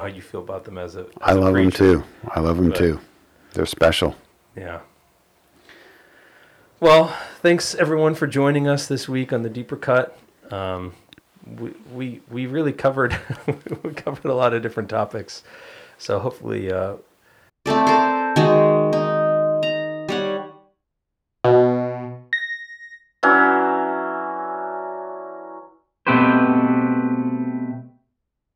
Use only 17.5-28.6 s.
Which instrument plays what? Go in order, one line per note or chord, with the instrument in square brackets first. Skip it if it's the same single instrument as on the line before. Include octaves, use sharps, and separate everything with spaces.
[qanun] A3 C4 A4 D5
A4 A#4 C5
D#3 G#3 F#4
D#4
A#5
G3 C#5 F#5
[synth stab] B2
A#6
[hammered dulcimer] E3 F#3 C#4 D4
[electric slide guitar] B2 A3 C4 G4 B4 C5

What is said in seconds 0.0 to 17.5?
how you feel about them as a. As Mm-hmm. I a love them too. I love them But- too. They're special. Yeah. Well, thanks everyone for joining us this week on the Deeper Cut. Um, we, we we really covered we covered a lot of different topics, so hopefully uh,